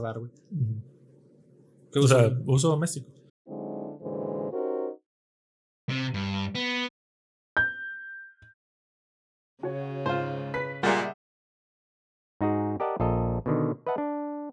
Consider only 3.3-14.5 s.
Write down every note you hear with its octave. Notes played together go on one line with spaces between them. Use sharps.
D3 F#3 G#3 C4 D#4 E4
F#2 A#2 D3 E3 G#3 C5
C#4 D#4 F#4 G4 A#4 C5
C3
G2
B3
G6
C#3 F#4 C#5
G#2 F4 C5
B4 B6
A#2 G3 G#3 A#4 E5 F#5
G#2 D#4 F#4 G#4
G4 A#4 D5 D#5 F#5 A5
A#1 F4 A4 D#5 A#5
B2 D3 D#3
B4 D#5 E5 F#5 A5
D4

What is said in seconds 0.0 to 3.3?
dar, güey. ¿Qué O uso? sea, uso doméstico.